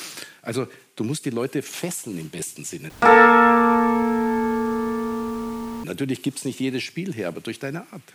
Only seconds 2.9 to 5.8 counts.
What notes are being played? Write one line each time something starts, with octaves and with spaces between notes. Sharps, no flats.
A#3 A4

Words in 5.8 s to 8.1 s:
Natürlich gibt es nicht jedes Spiel her, aber durch deine Art.